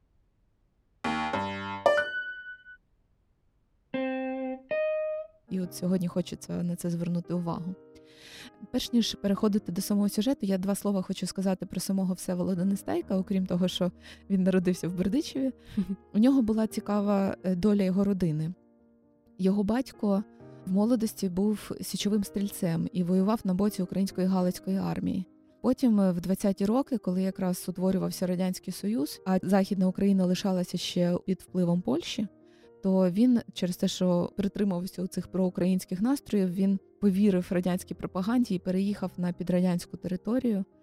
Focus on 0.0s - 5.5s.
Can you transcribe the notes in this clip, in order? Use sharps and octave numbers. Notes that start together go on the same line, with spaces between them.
D#2
G2
D5
F#6
C4
D#5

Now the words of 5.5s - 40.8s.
І от сьогодні хочеться на це звернути увагу. Перш ніж переходити до самого сюжету, я два слова хочу сказати про самого Всеволода Нестайка, окрім того, що він народився в Бердичеві. У нього була цікава е, доля його родини. Його батько в молодості був січовим стрільцем і воював на боці української галицької армії. Потім, е, в 20-ті роки, коли якраз утворювався радянський союз, а західна Україна лишалася ще під впливом Польщі, то він через те, що притримувався у цих проукраїнських настроїв, він повірив радянській пропаганді і переїхав на підрадянську територію.